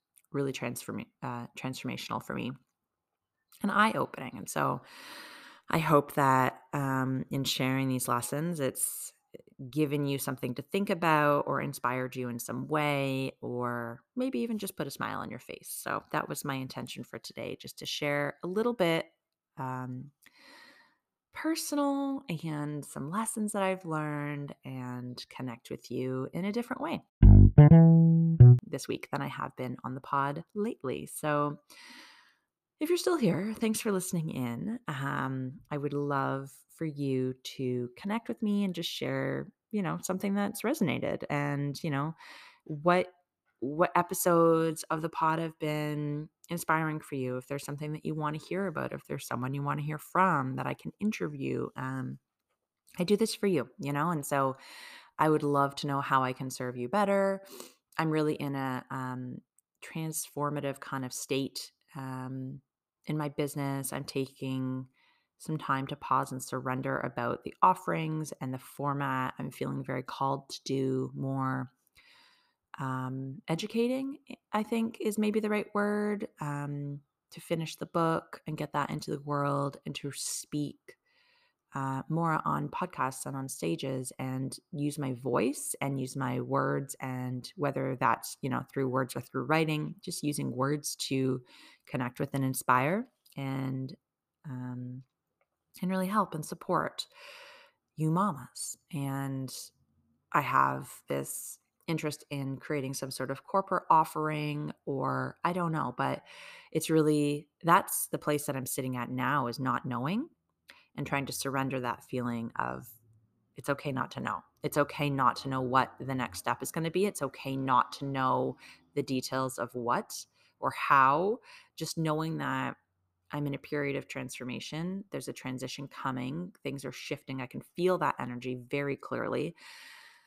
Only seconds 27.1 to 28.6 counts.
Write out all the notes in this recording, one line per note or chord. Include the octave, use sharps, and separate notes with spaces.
G1
D3
E3
B2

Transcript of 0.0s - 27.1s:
really transform- uh, transformational for me and eye opening. And so I hope that um, in sharing these lessons, it's given you something to think about or inspired you in some way, or maybe even just put a smile on your face. So that was my intention for today, just to share a little bit um, personal and some lessons that I've learned and connect with you in a different way